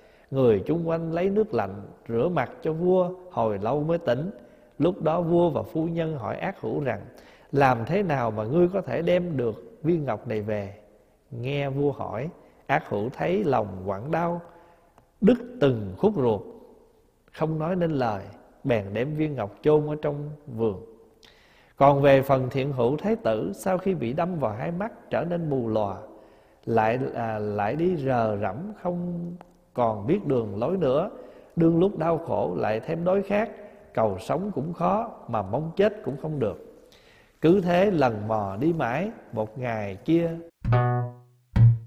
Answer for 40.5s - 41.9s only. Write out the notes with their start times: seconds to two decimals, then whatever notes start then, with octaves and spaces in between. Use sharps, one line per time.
40.65 A#2
40.72 B2
41.56 A#2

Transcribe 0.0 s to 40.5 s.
Người chung quanh lấy nước lạnh rửa mặt cho vua hồi lâu mới tỉnh. Lúc đó vua và phu nhân hỏi ác hữu rằng Làm thế nào mà ngươi có thể đem được viên ngọc này về Nghe vua hỏi Ác hữu thấy lòng quặn đau Đứt từng khúc ruột Không nói nên lời Bèn đem viên ngọc chôn ở trong vườn còn về phần thiện hữu thái tử Sau khi bị đâm vào hai mắt trở nên mù lòa Lại à, lại đi rờ rẫm không còn biết đường lối nữa Đương lúc đau khổ lại thêm đói khát. Cầu sống cũng khó mà mong chết cũng không được. Cứ thế lần mò đi mãi, một ngày kia